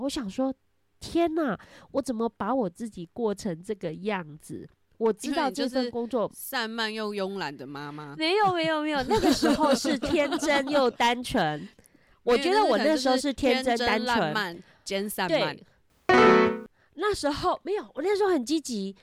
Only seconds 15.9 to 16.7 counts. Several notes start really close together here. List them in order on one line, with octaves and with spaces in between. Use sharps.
F#4 B3 A4 A3 F#3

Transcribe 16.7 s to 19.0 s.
那时候没有，我那时候很积极。